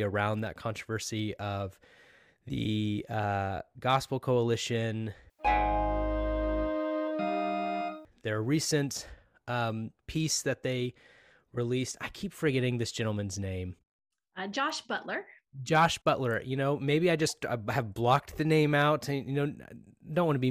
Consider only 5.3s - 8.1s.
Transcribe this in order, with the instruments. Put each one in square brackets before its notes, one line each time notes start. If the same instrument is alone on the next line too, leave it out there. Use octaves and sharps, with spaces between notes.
[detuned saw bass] G#1 [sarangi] D#4 [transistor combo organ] C5 [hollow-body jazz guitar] E5 F#5 G#5
[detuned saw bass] G3 [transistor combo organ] F5 D#6